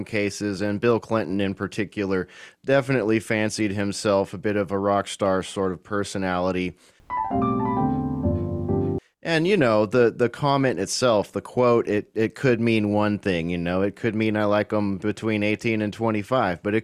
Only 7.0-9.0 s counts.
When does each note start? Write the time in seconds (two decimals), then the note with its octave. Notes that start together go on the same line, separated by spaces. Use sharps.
7.10 B5
7.17 A5
7.24 G5
7.30 B1 A2 G3 C4 F5
7.42 D6
7.60 A5
7.65 B5
7.77 E2 D3 A3 C4 G5
8.23 G1 F2 D3 F3 C4 D5
8.68 G2 D3 F3 C4 G4